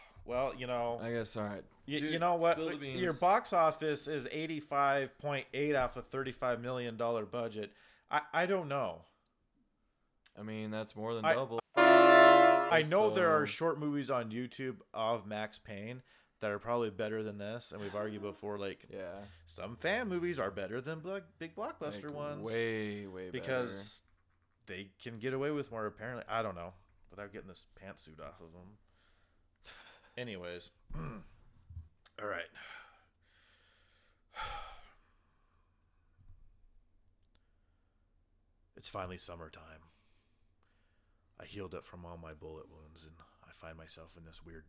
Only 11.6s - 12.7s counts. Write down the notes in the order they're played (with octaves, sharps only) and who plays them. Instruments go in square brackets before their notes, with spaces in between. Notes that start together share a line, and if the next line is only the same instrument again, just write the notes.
[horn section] C#3 E4 F4 D5 E5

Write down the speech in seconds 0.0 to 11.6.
well, you know, I guess. All right. you, Dude, you know what? spill the beans. Your box office is eighty five point eight off a thirty five million dollar budget. I I don't know. I mean, that's more than double.